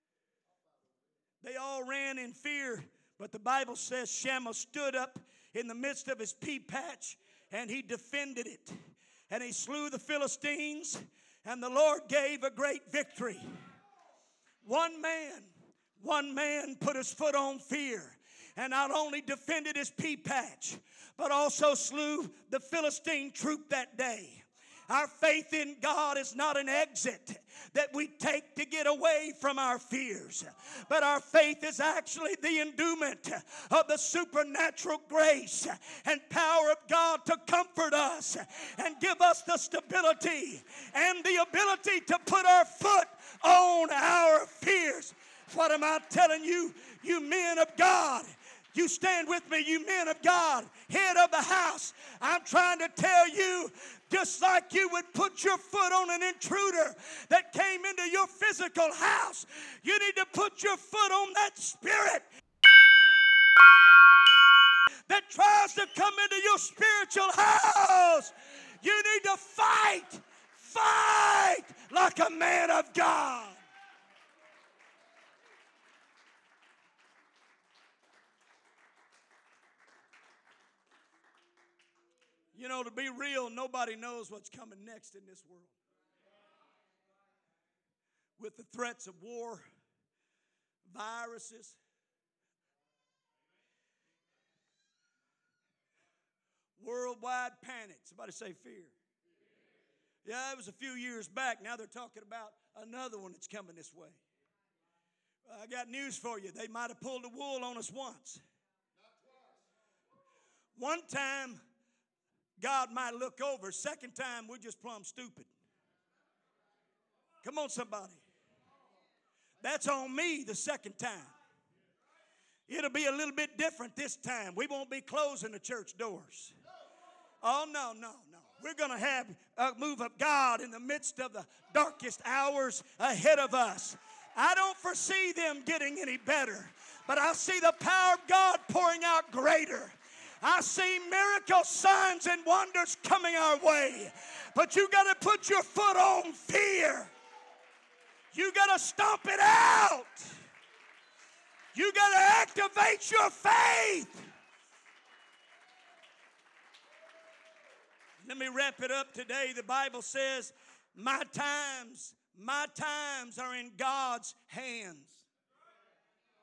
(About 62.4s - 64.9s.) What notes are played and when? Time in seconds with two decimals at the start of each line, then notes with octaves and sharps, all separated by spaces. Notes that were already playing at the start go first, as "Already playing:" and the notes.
62.64 G6 C#7 F#7
63.57 C#6 F6
64.27 F#7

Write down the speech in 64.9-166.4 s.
that tries to come into your spiritual house. You need to fight, fight like a man of God. You know, to be real, nobody knows what's coming next in this world. With the threats of war, viruses, worldwide panic. Somebody say fear. Yeah, it was a few years back. Now they're talking about another one that's coming this way. I got news for you. They might have pulled the wool on us once. One time, God might look over. Second time, we're just plumb stupid. Come on, somebody. That's on me the second time. It'll be a little bit different this time. We won't be closing the church doors. Oh, no, no, no. We're going to have a move of God in the midst of the darkest hours ahead of us. I don't foresee them getting any better, but I see the power of God pouring out greater. I see miracle signs and wonders coming our way. But you got to put your foot on fear. You got to stomp it out. You got to activate your faith. Let me wrap it up today. The Bible says, My times, my times are in God's hands.